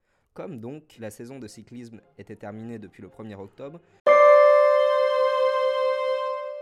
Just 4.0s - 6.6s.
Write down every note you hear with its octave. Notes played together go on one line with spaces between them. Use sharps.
C5 D5 D6 C7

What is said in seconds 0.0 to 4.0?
Comme donc la saison de cyclisme était terminée depuis le 1er octobre,